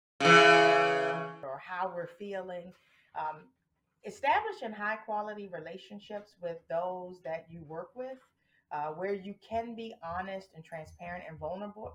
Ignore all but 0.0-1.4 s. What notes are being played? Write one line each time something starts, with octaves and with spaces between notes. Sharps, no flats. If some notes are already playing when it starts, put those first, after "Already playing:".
C#3 E3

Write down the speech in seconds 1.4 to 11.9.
or how we're feeling. Um, establishing high quality relationships with those that you work with, uh, where you can be honest and transparent and vulnerable,